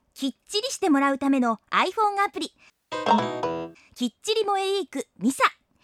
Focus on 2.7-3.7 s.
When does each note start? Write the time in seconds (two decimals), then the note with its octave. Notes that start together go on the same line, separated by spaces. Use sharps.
2.92 D#4 B4 C5
3.06 G#3 A3 C5 E5 A#5
3.18 B2 E3 D#4 E4
3.43 E2 B4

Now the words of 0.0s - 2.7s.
きっちりしてもらうための iPhone アプリ